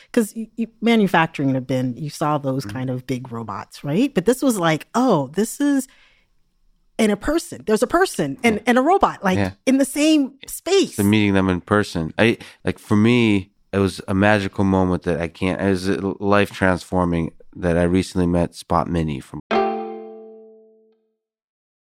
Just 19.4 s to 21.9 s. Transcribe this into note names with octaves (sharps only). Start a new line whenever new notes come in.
A3 F4 G4